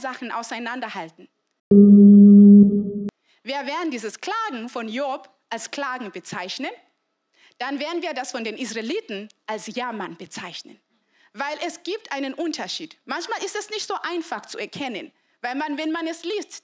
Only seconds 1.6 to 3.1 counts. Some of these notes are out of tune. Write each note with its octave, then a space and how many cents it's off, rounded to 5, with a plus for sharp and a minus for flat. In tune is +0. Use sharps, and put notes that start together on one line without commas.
G#3 -40